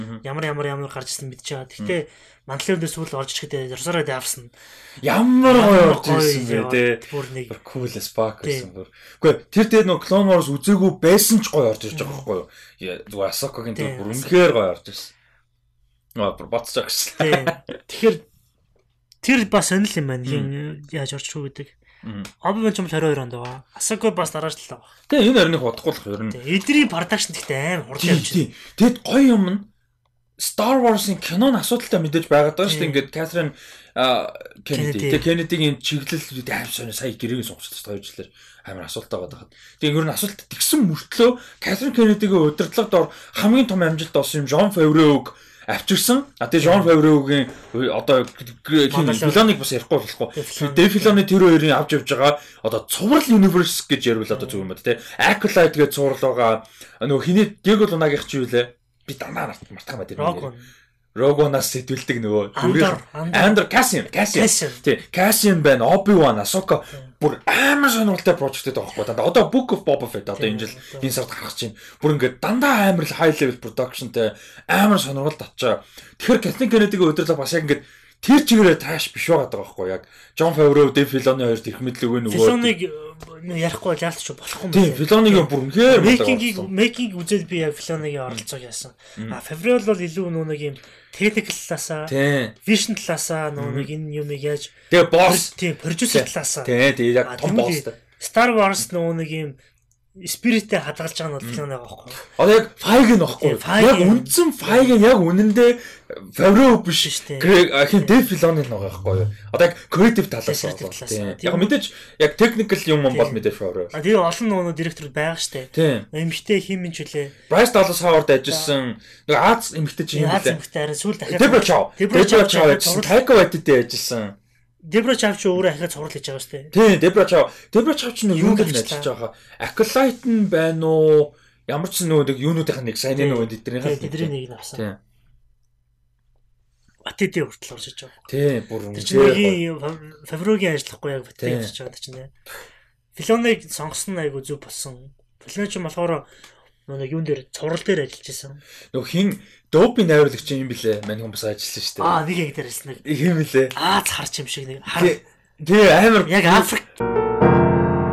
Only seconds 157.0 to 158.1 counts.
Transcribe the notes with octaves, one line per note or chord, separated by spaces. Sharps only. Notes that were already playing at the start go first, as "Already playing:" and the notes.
Already playing: B1 A#2 F#3 A#4
A4
G1 F2 C3 F3 G#3 A#4